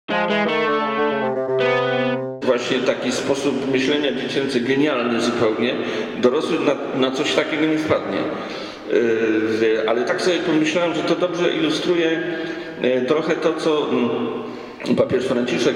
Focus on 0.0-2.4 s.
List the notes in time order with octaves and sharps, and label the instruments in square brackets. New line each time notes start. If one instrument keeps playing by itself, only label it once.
[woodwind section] F3 [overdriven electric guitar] G#3
[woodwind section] E3 [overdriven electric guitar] G#3
[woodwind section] E3
[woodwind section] D#3 [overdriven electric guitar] A3
[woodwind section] D3
D3
C#3
D3
C#3
C3
C3
C3
[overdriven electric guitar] B3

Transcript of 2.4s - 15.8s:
właśnie taki sposób myślenia dziecięcy, genialny zupełnie. Dorosły na, na coś takiego nie wpadnie. Yy, ale tak sobie pomyślałem, że to dobrze ilustruje yy, trochę to, co mm, papież Franciszek